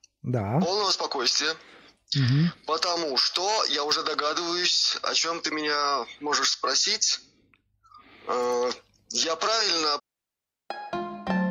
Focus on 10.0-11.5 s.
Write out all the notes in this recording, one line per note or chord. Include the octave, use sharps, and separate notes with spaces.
G#5
G#3 D4 F4
F#3 A3 C4 A5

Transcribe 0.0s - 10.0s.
Да. Полного спокойствия. Угу. Потому что я уже догадываюсь, о чем ты меня можешь спросить. Э, я правильно